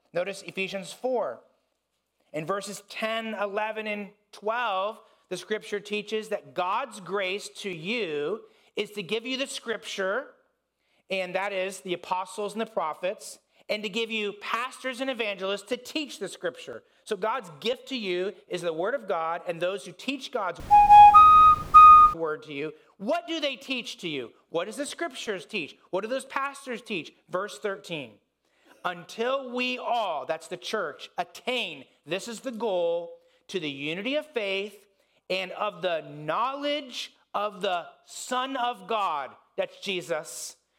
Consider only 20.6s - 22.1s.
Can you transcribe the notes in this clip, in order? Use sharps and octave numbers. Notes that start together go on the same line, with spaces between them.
G#5
G#5
D#6
D#6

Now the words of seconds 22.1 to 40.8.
word to you, what do they teach to you? What does the scriptures teach? What do those pastors teach? Verse 13. Until we all, that's the church, attain, this is the goal, to the unity of faith and of the knowledge of the Son of God, that's Jesus,